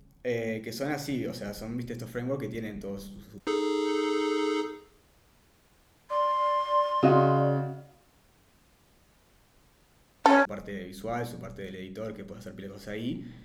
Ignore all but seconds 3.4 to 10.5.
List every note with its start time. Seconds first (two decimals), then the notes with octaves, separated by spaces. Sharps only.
3.47 D#4 G#4 A4
6.10 D5 C6
7.03 C#3 F#4 D#5 F5
10.26 C#4 A4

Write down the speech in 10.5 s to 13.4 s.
parte visual, su parte del editor, que puedes hacer cosas ahí,